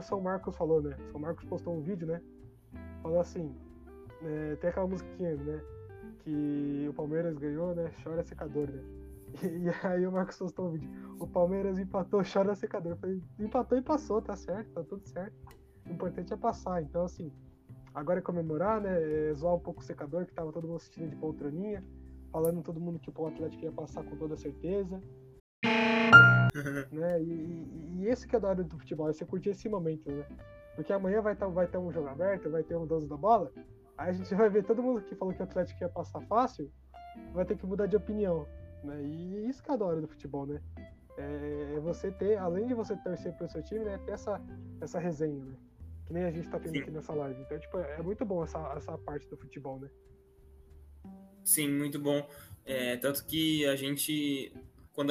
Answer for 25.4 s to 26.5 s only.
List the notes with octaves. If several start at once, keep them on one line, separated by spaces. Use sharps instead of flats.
A#3 A4
B1 F6